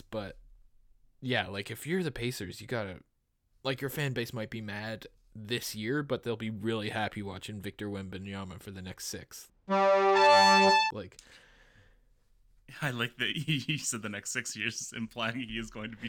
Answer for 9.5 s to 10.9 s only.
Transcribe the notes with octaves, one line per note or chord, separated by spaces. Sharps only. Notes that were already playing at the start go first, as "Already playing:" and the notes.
G3
A5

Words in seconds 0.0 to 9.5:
But yeah, like if you're the Pacers, you gotta, like your fan base might be mad this year, but they'll be really happy watching Victor Wembanyama for the next six.